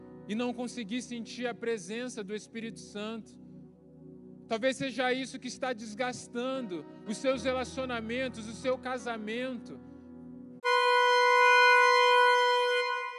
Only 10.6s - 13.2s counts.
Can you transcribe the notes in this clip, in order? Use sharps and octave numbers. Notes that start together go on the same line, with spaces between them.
B4 C6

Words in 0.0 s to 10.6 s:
e não conseguir sentir a presença do Espírito Santo. Talvez seja isso que está desgastando os seus relacionamentos, o seu casamento,